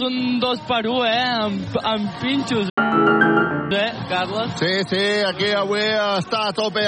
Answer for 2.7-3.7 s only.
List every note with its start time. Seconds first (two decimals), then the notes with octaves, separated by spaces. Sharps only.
2.77 D2 F6
2.92 C#3 E3 E6
3.06 D2 F6
3.21 C#3 E3 G6
3.36 F2 F6
3.50 D3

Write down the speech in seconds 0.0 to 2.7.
un dos per un, eh? Amb, amb pinxos,